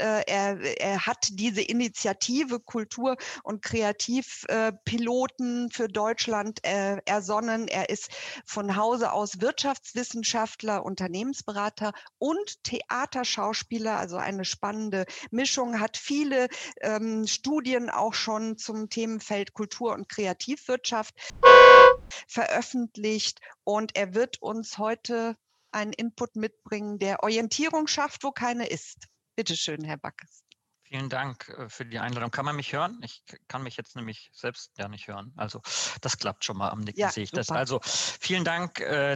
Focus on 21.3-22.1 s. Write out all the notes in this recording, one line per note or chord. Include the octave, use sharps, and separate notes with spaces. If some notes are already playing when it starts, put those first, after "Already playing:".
B4 C5 C#6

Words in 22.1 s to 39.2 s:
veröffentlicht und er wird uns heute einen Input mitbringen, der Orientierung schafft, wo keine ist. Bitte schön, Herr Backes. Vielen Dank äh, für die Einladung. Kann man mich hören? Ich kann mich jetzt nämlich selbst ja nicht hören. Also das klappt schon mal am Nicken ja, sehe ich das. Also vielen Dank, äh,